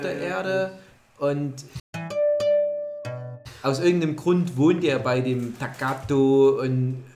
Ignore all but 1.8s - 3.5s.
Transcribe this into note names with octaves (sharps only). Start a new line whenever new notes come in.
E3
D5
D5
B2